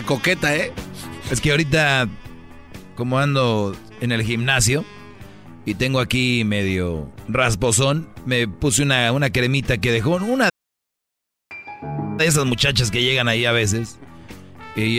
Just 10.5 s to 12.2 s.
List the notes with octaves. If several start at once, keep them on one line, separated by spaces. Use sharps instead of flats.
D7
G#5
D2
G#2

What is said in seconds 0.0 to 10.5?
coqueta, ¿eh? Es que ahorita, como ando en el gimnasio y tengo aquí medio rasposón, me puse una, una cremita que dejó una